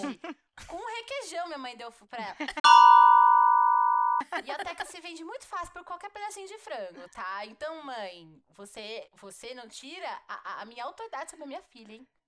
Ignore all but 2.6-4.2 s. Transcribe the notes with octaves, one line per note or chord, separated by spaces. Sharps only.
A#5 B5 D6 F#6